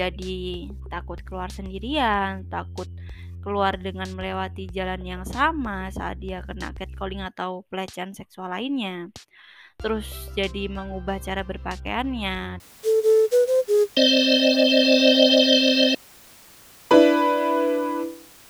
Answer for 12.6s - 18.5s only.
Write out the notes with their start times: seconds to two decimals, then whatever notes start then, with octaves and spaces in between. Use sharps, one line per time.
12.84 A4
13.03 A4
13.32 B4
13.47 C5
13.68 G#4
13.97 C4 C5 D5 D#5
16.91 D4 E4 B4 B5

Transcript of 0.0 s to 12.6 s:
jadi takut keluar sendirian, takut keluar dengan melewati jalan yang sama saat dia kena catcalling atau pelecehan seksual lainnya. Terus jadi mengubah cara berpakaiannya